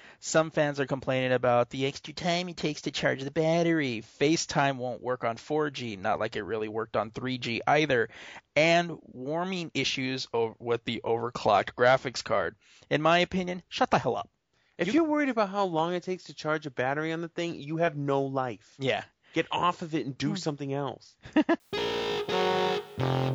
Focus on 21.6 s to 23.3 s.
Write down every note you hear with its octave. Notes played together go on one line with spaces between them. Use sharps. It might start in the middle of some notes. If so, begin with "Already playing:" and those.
A#1 G#4 A#4
F#3 G#4 A#4
F1 C3